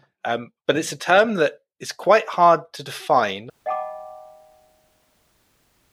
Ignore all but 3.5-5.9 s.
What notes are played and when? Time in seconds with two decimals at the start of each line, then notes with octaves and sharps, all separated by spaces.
3.66 D#5 F#5 G5 A5 B5 D6